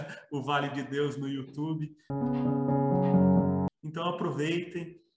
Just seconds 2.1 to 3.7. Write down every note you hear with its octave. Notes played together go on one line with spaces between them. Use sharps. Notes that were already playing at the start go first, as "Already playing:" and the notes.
Already playing: C#3
B3
C#3
C#3
F#3
F#2
F#2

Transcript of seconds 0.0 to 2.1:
o Vale de Deus no YouTube.